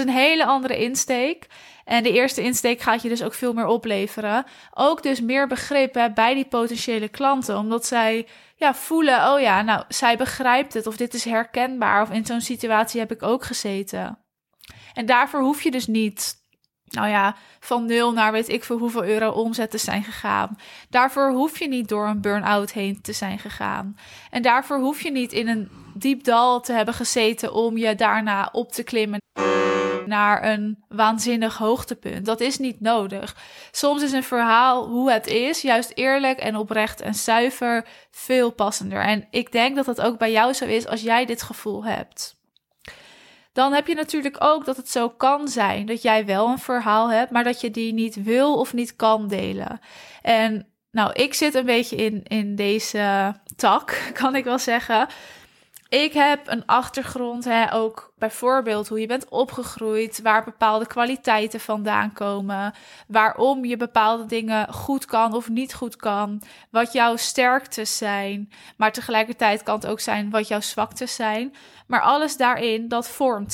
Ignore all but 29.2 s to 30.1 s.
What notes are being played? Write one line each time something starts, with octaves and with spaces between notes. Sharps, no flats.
G2 F#3